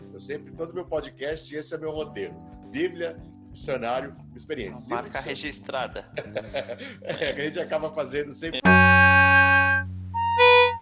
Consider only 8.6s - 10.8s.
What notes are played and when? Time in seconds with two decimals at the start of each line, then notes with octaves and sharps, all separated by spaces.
8.65 F#2 C#4 G6
10.14 A#5
10.39 B4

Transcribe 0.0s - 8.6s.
Eu sempre, todo meu podcast, esse é meu roteiro. Bíblia, dicionário experiência. Marca registrada. é, a gente acaba fazendo sempre